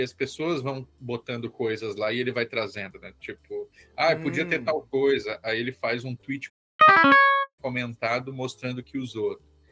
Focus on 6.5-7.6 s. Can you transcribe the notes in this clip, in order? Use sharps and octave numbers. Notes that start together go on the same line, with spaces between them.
D#5
G4
E4
C#4
C#5